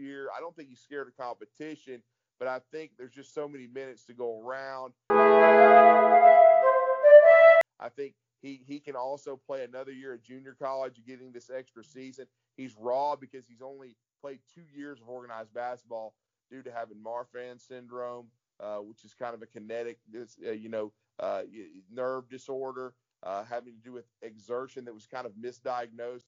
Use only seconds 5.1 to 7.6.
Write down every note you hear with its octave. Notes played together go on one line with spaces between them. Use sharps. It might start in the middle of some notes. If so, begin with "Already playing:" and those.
Already playing: A3 E4 G#4 B4
E5
E5
E5
F5
E5
F5
E5
C5
D5
E5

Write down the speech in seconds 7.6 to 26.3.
I think he he can also play another year at junior college, getting this extra season. He's raw because he's only played two years of organized basketball due to having Marfan syndrome, uh, which is kind of a kinetic, uh, you know, uh, nerve disorder, uh, having to do with exertion that was kind of misdiagnosed.